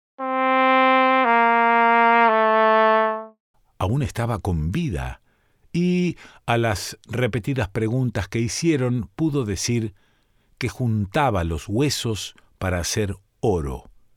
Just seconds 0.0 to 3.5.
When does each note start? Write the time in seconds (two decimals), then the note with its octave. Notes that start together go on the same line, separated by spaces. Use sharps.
0.20 C4
1.25 A#3
2.29 A3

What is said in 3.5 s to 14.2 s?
aún estaba con vida y, a las repetidas preguntas que hicieron, pudo decir que juntaba los huesos para hacer oro